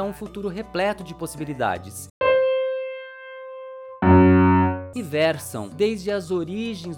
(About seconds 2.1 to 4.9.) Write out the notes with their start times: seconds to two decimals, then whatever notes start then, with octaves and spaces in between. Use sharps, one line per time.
2.21 C5
4.02 F#2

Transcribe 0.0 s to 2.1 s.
a um futuro repleto de possibilidades